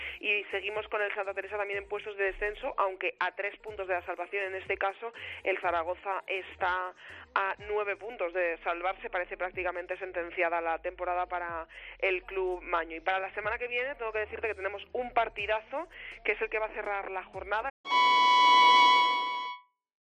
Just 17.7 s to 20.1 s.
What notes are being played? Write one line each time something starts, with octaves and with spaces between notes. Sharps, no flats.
B5 C#6